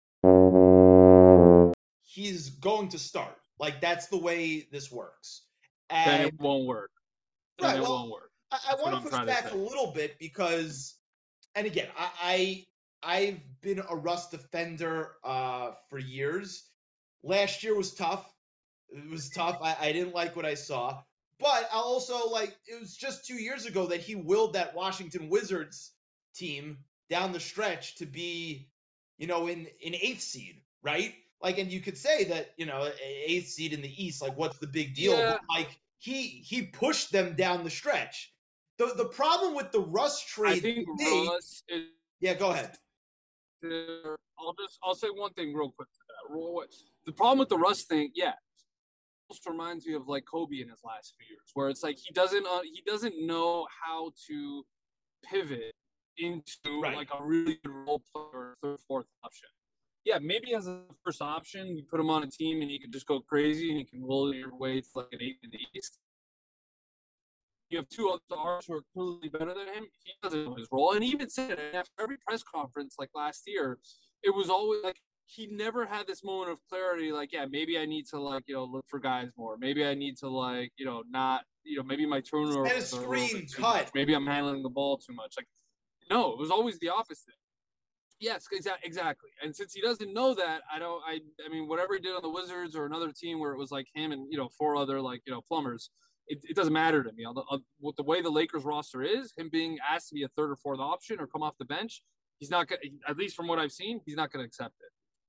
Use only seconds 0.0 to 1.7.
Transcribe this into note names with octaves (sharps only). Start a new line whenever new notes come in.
F#2
F#2
F2